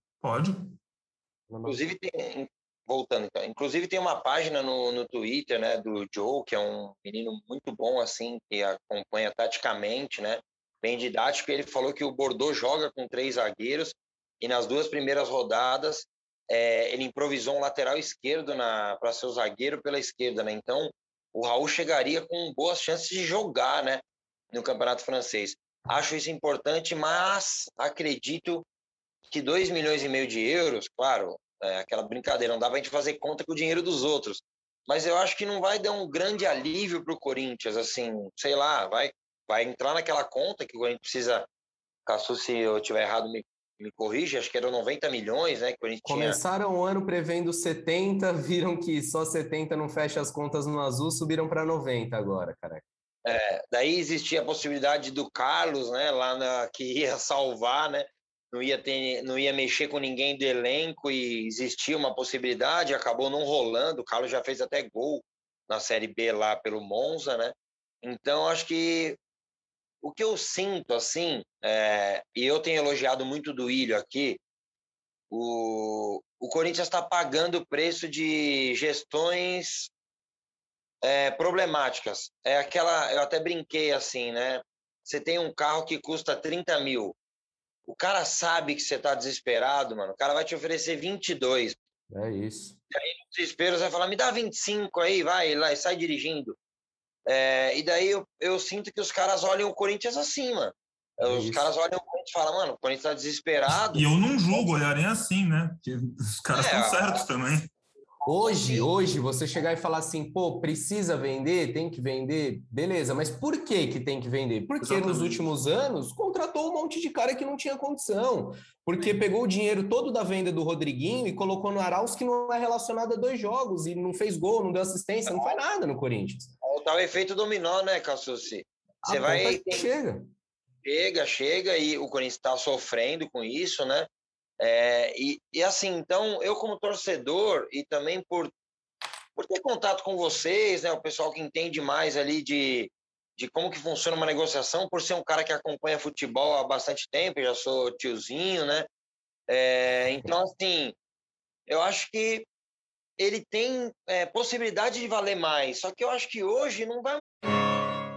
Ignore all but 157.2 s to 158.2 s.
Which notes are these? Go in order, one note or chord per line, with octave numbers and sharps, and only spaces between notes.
G#2 C#3 C#5